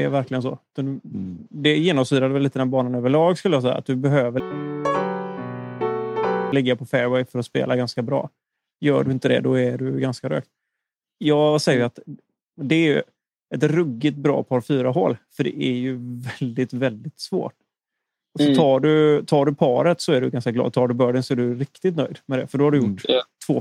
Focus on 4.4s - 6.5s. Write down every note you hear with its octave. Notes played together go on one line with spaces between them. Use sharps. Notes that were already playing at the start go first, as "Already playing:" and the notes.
Already playing: F#3 F#4 A4
D3
C#5
F#3 G4 B4
B2
A3 F#4 A4
A4
F#3 G4 B4